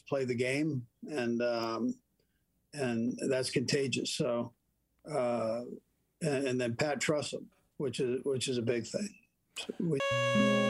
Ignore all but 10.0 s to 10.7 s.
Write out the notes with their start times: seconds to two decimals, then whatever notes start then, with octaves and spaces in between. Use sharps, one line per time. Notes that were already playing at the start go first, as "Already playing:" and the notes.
Already playing: C#5
10.11 B2
10.35 G#3 C4